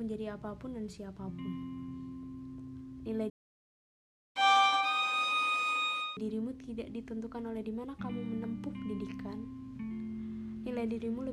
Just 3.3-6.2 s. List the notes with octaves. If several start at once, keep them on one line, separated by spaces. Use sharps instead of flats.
G5 D6
D#6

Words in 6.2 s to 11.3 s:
dirimu tidak ditentukan oleh di mana kamu menempuh pendidikan. Nilai dirimu